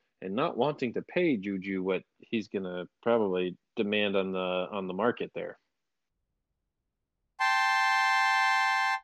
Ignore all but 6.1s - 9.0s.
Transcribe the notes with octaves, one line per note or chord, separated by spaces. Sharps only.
G5 A5 C6